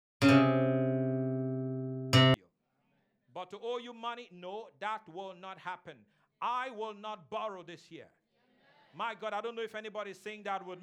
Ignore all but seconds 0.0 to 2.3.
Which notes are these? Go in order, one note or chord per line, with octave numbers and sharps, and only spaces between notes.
C#3
C3
C3